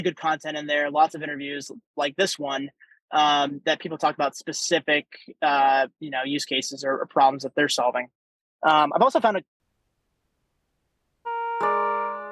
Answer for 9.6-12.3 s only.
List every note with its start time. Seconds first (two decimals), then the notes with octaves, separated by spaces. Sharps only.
11.26 A#4
11.60 G#3 D5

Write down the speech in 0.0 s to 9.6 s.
good content in there, lots of interviews like this one um, that people talk about specific, uh, you know, use cases or, or problems that they're solving. Um, I've also found a,